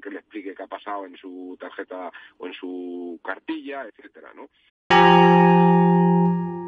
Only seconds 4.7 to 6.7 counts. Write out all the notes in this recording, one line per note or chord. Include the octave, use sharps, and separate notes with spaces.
F3 G4 G#5 A#5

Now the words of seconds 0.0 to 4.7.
que le explique qué ha pasado en su tarjeta o en su cartilla, etcétera, ¿no?